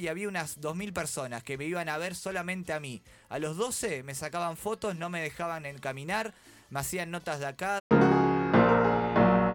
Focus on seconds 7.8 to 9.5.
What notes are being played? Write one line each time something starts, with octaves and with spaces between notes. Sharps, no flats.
C#2 C#3 F3 A#4
F#4
G#4
A#1 A#2 F3 C5
A#4
G#4
A#1 A#2 F#3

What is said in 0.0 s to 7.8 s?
y había unas 2.000 personas que me iban a ver solamente a mí. A los 12 me sacaban fotos, no me dejaban en caminar, me hacían notas de acá,